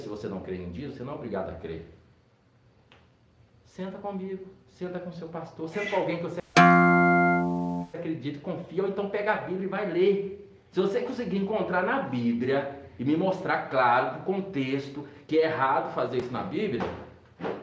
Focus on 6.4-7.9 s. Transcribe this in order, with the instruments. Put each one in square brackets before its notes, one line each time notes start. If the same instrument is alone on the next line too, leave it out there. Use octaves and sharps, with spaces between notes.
[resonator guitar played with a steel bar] F2 [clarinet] F5